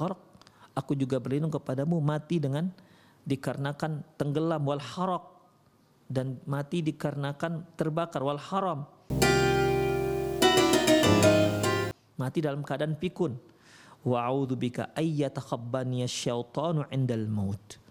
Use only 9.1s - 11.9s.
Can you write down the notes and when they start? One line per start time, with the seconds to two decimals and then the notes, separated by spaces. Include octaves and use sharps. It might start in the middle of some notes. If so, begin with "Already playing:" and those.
Already playing: C2 C3 D#3
9.22 F4 G4
10.42 E4 F#4
10.57 D4 E4
10.73 D#4 F4
10.87 D#4 F4
11.03 G#2 F3 G#3 C4 D4 E4
11.22 D#4 F4
11.63 F4 G4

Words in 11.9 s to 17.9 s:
mati dalam keadaan pikun wa maut